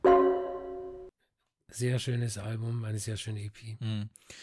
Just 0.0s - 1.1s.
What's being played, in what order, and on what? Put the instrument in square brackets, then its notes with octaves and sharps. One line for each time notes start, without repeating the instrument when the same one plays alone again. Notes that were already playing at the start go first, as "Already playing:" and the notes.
[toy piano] F#4 C#5 F5 C6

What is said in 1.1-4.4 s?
sehr schönes Album, eine sehr schöne EP. Hm.